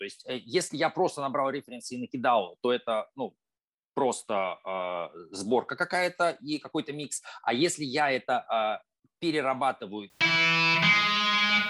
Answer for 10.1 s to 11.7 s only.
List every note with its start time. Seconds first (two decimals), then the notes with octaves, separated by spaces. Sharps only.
10.21 E3 E4
10.83 G#3